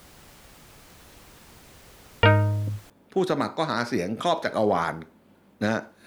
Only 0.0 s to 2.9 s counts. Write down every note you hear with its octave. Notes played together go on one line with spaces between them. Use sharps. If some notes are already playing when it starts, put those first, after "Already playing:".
G#2 D#4 A#4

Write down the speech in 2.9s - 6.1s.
ผู้สมัครก็หาเสียงครอบจักรวาลนะฮะ